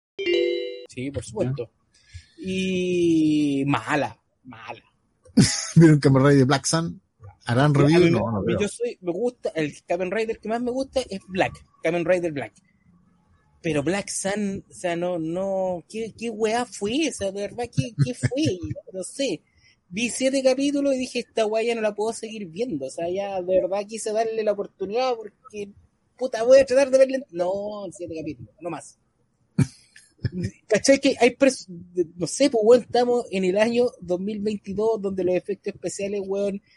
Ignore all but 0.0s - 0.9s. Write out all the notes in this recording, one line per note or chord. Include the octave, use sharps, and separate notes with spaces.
G4
F4
B4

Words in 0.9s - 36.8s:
Sí, por supuesto. Y mala, mala. Vieron Kamen Rider Black Sun, harán review, mí- no, no yo soy, me gusta, el Kamen Rider que más me gusta es Black, Kamen Rider Black. Pero Black Sun, o sea, no, no, ¿qué, qué weá fue? O sea, de verdad, ¿qué, qué fue? No sé. Vi siete capítulos y dije, esta weá ya no la puedo seguir viendo. O sea, ya de verdad quise darle la oportunidad porque, puta, voy a tratar de verle. No, siete capítulos, no más. ¿Cachai? Que hay, pers- no sé, pues, weón, estamos en el año 2022 donde los efectos especiales, weón,